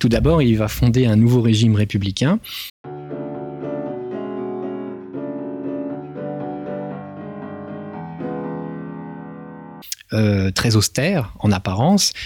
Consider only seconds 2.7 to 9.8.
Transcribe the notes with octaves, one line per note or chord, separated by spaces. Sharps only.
D2
C#3 F3 A3 D4
D2
C#3 F3 A3 D4
B2
G#3 C#4 E4
B2
G#3 C#4 E4
F#2
C#3 F3 A3 D4
F#2
C#3 F3 A3 D4
D2
D3 G3 B3
D2
D3 G3 B3
G2
D#3 G#3
G2
D#3 G#3
E2
C#3 F3 G#3 B3
E2